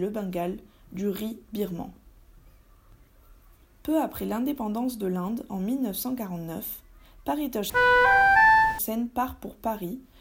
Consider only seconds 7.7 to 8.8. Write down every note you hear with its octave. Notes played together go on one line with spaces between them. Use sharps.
B4
G5
A5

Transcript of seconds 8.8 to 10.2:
Sen part pour Paris,